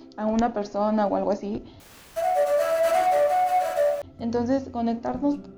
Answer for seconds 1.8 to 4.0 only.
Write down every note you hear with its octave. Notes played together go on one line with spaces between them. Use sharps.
E5
F#5
D5
D5
E5
E5
F#5
D5
F#5
F#5
D5
E5
D5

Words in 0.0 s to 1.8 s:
a una persona o algo así.